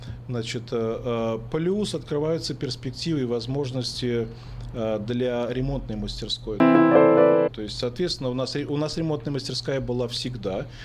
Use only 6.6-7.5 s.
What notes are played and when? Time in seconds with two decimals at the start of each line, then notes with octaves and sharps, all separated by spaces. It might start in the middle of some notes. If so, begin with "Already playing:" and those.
Already playing: C3 E3 C4 E4
6.74 C4 E4
6.91 D5
6.95 A4 C5
7.17 B4 D5